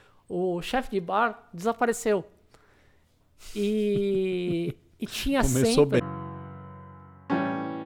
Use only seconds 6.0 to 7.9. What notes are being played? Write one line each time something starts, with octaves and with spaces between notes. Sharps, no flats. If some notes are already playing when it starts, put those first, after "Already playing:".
Already playing: F#2 C#3 E3
A2 E3 G3 C#4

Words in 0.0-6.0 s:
O chefe de bar desapareceu. E, e tinha Começou sempre.